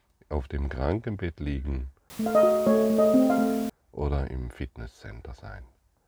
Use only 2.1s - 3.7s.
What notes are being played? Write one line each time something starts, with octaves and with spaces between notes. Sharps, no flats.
A3
F5
D#5
F#4
A3 C#5
A3
D#5
C4
F5
A3